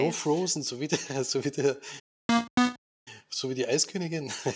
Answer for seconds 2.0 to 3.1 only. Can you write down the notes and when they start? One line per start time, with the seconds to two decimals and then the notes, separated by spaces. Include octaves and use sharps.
2.29 A#3
2.57 B3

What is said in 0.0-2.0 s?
No Frozen, so wie, der, so, wie der,